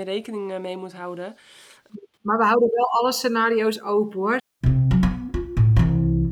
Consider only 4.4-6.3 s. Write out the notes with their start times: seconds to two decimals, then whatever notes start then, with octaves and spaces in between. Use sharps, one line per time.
4.63 C3 C4
4.91 F#3
5.03 B3
5.34 F4
5.57 A2
5.76 C2 E3